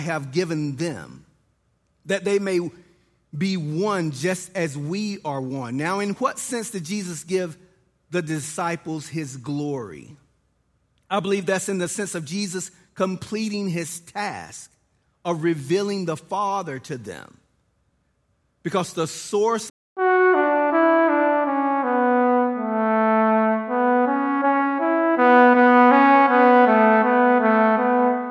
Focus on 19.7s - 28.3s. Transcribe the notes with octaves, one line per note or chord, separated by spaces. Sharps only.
F#4
D4
E4
D4
C#4
B3
A3
B3
C#4
C#4
E4
B3
B3
C#4
B3
A3
B3
A3
B3